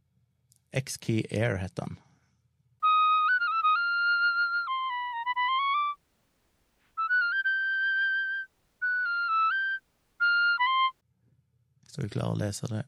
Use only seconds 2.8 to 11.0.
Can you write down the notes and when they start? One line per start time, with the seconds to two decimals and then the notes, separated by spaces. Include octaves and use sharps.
2.83 D#6
3.28 F#6
3.40 F6
3.47 D#6
3.51 E6
3.63 D#6
3.76 F6
4.67 C6
4.90 B5
5.13 A#5
5.25 B5
5.36 B5
5.48 C6
5.59 C#6
5.74 D6
6.98 E6
7.09 F#6
7.21 F6
7.32 G6
7.45 G6
8.82 F#6
9.05 F6
9.28 E6
9.51 G6
10.20 F6
10.59 B5
10.67 C6